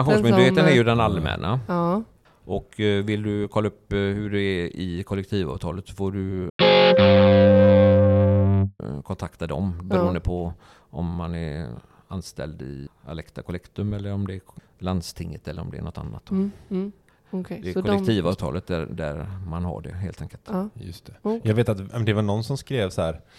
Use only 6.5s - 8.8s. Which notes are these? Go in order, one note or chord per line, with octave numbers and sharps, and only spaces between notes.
F#3 G#4 C5
G2